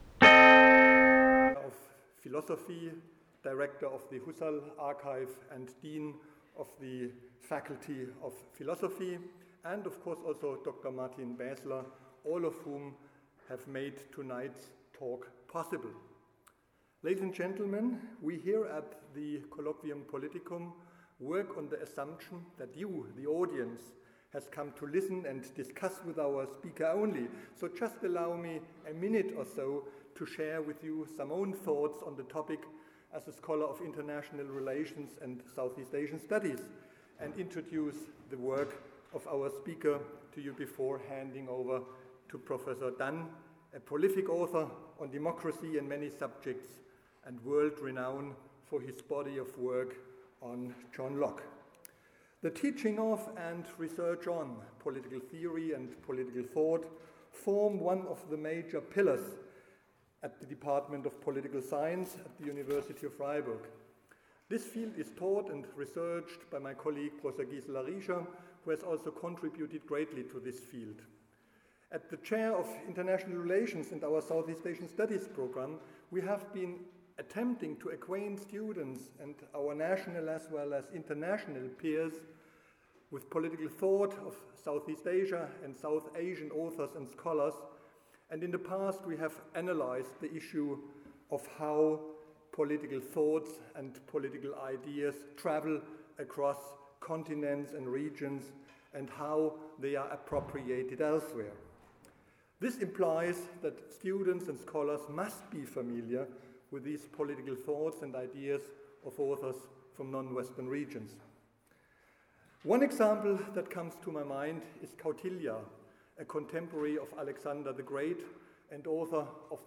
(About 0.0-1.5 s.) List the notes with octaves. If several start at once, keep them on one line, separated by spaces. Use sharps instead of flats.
C4 A4 D#5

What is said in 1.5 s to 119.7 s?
of Philosophy, Director of the Husserl Archive, and Dean of the Faculty of Philosophy, and of course also Dr. Martin Basler, all of whom have made tonight's talk possible. Ladies and gentlemen, we here at the Colloquium Politicum work on the assumption that you, the audience, has come to listen and discuss with our speaker only. So just allow me a minute or so to share with you some own thoughts on the topic as a scholar of international relations and Southeast Asian studies and introduce the work of our speaker to you before handing over to Professor Dunn, a prolific author on democracy and many subjects and world renowned for his body of work on John Locke. The teaching of and research on political theory and political thought form one of the major pillars at the Department of Political Science at the University of Freiburg. This field is taught and researched by my colleague Professor Gisela Riescher, who has also contributed greatly to this field. At the chair of international relations in our Southeast Asian Studies program, we have been attempting to acquaint students and our national as well as international peers with political thought of Southeast Asia and South Asian authors and scholars and in the past, we have analyzed the issue of how political thoughts and political ideas travel across continents and regions and how they are appropriated elsewhere. This implies that students and scholars must be familiar with these political thoughts and ideas of authors from non Western regions. One example that comes to my mind is Kautilya, a contemporary of Alexander the Great and author of